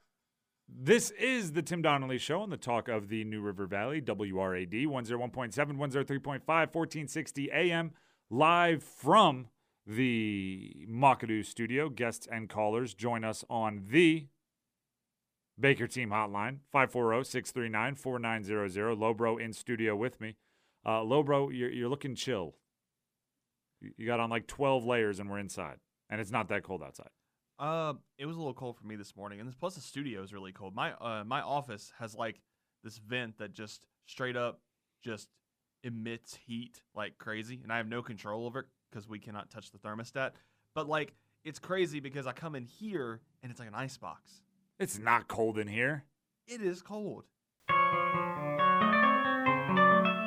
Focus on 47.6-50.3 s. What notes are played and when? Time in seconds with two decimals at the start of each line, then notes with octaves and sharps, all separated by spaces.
47.69 F3 C#5
47.93 F3
48.14 F3
48.36 D3
48.58 F#3 C#5
48.81 A3 D#5
48.93 D5
49.03 C4 C#5
49.25 C4
49.46 C#3 C5
49.69 F#3
49.77 D5
49.91 A3
50.05 E5